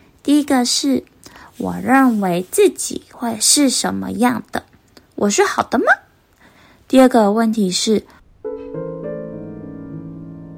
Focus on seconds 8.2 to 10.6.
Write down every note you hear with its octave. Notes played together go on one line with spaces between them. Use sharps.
C#4 A4 B4
E3 A#4 C5
A3 C5 D5
G#2
C#4
E3